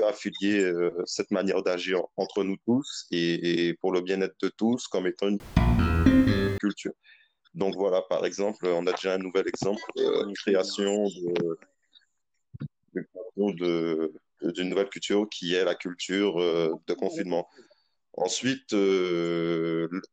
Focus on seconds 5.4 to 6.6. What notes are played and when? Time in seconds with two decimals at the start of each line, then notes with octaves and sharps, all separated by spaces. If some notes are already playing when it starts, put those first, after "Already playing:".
5.56 A#1
5.78 E2
6.06 C4
6.27 G2